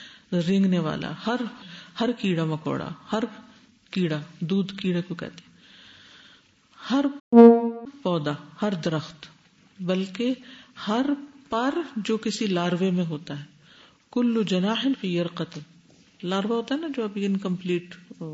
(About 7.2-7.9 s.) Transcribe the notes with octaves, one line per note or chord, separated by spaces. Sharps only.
A#3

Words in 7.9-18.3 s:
پودا، ہر درخت، بلکہ ہر پر جو کسی لاروے میں ہوتا ہے۔ کلو جناحن فی یرقت لاروا ہوتا ہے نا جو ابھی انکمپلیٹ